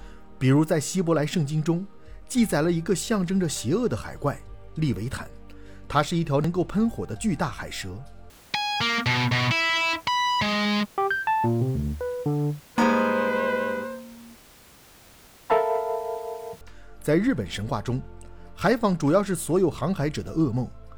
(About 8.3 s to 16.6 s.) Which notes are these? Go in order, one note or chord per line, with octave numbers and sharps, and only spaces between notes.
G#5
A#3
B2
B2
E4
B5
G#3
G4
G6
A5
A#2
C3
D2
B4
D3
G#2 G3 G#3 A#3 B4 C5 A#5
A4 A#4 E5 F5 A5 B5